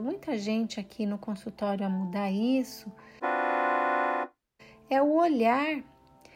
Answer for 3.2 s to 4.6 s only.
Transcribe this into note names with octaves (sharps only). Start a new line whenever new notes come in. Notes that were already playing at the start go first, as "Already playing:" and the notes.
C4 D4 F4 F#4 B4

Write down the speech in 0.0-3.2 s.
muita gente aqui no consultório a mudar isso,